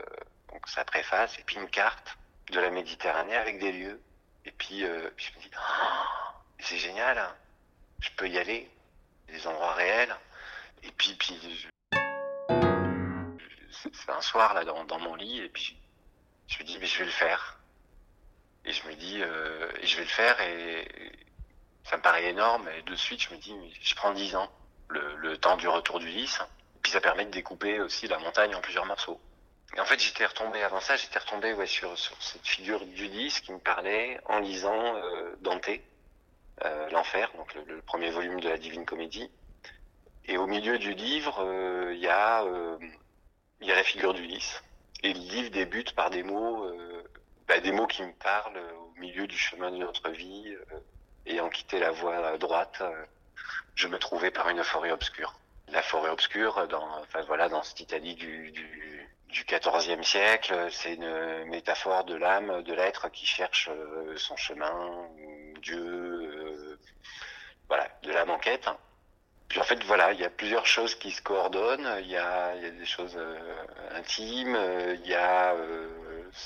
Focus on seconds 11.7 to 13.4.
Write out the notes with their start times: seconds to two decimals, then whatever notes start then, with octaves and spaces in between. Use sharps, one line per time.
11.92 C#5 A5
12.49 D#2 B2 F4 B4 E5
12.62 G1 F#2 G#4 A#4
12.85 C4